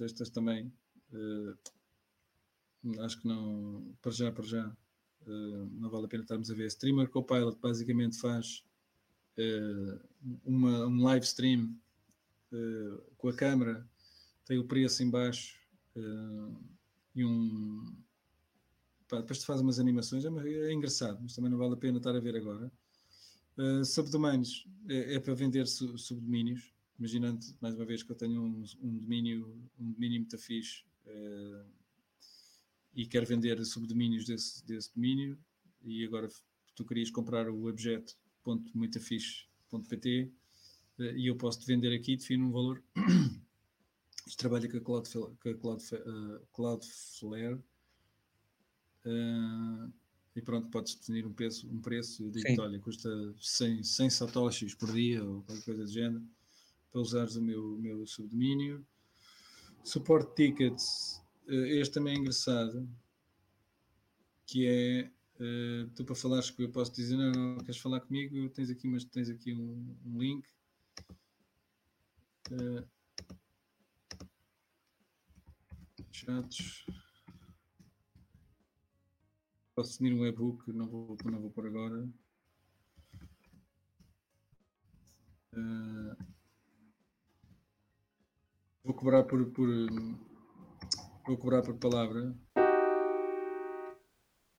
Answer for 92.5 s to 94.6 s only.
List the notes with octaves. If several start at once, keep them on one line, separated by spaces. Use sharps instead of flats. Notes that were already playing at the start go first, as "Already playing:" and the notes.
D#4 F#4 G4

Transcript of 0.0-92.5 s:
estas também uh, acho que não, para já, para já, uh, não vale a pena estarmos a ver. Streamer Copilot basicamente faz uh, uma, um live stream uh, com a câmera, tem o preço em baixo e um. Pá, depois te faz umas animações, é, é, engraçado, mas também não vale a pena estar a ver agora. Uh, subdomínios é, é, para vender su, subdomínios, imaginando mais uma vez que eu tenho um, um domínio, um domínio muito fixe uh, e quero vender subdomínios desse, desse domínio e agora tu querias comprar o objeto www.muitafixe.pt eh, e eu posso te vender aqui, defino um valor. Isto trabalha com a, Cloud, com a Cloud, Cloudflare uh, e pronto, podes definir um preço, um preço eu digo olha, custa 100, 100 satoshis por dia ou qualquer coisa do género para usares o meu, meu subdomínio. Support tickets, este também é engraçado, que é Uh, tu para falares que eu posso dizer, não, não queres falar comigo, tens aqui, mas tens aqui um, um link. Uh, chats. Posso definir um e-book, não vou, não vou por agora. Uh, vou cobrar por, por vou cobrar por palavra